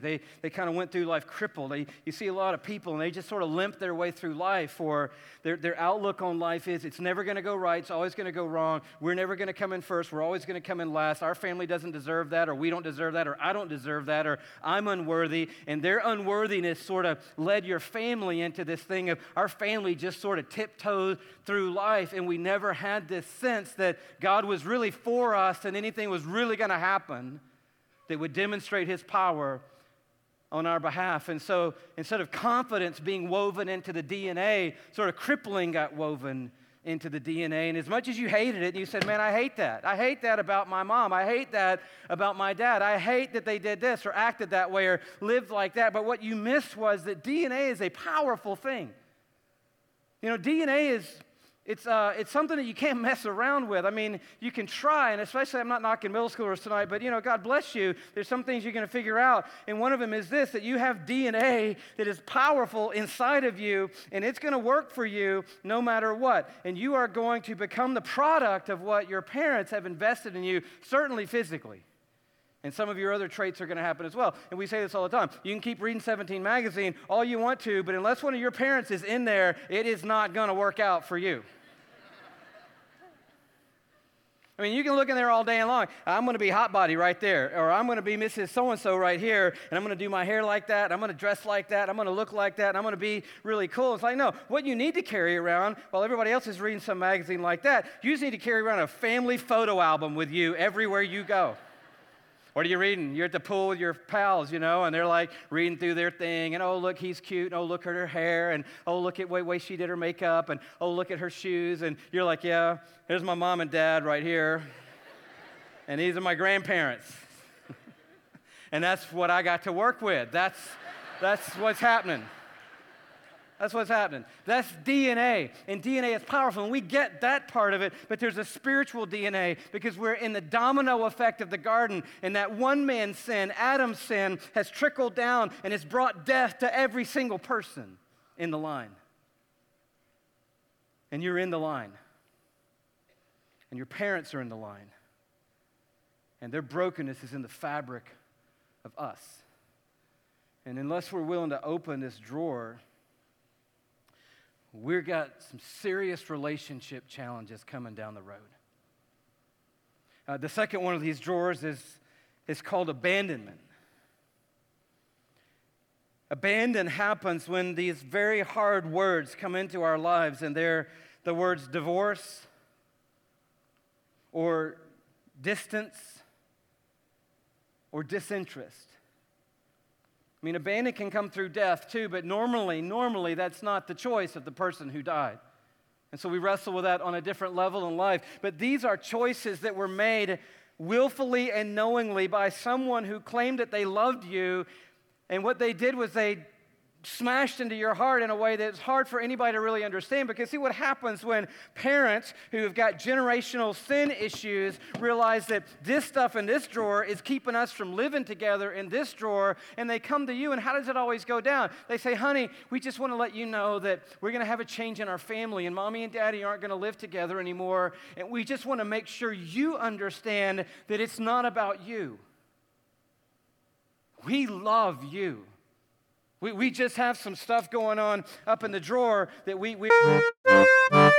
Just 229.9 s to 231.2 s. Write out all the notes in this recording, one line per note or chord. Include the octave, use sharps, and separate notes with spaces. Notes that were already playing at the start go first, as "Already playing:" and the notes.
Already playing: A#4
D3 G3
G2 C5
D3 G3 D5